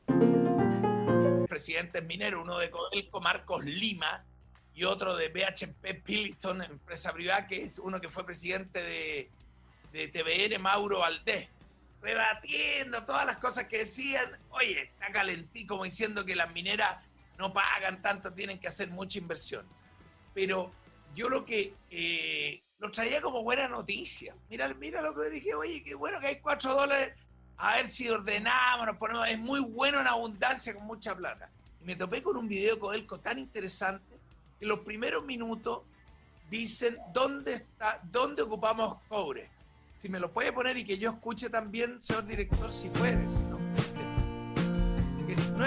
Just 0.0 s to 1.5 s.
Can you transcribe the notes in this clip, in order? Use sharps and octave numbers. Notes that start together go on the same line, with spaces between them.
C#3 F3 C4
A#3
A#3
F4
A#2 G3 G4
G#4
A#2 F3 C5
C#5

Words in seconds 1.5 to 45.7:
presidentes mineros, uno de Codelco, Marcos Lima, y otro de BHP Pilliston, empresa privada, que es uno que fue presidente de, de TVN, Mauro Valdés, rebatiendo todas las cosas que decían. Oye, está calentí como diciendo que las mineras no pagan tanto, tienen que hacer mucha inversión. Pero yo lo que eh, lo traía como buena noticia. Mira, mira lo que dije, oye, qué bueno que hay cuatro dólares. A ver si ordenamos, nos ponemos. Es muy bueno en abundancia con mucha plata. Y me topé con un video Codelco tan interesante que los primeros minutos dicen dónde está, dónde ocupamos cobre. Si me lo puede poner y que yo escuche también, señor director, si puede. ¿no? No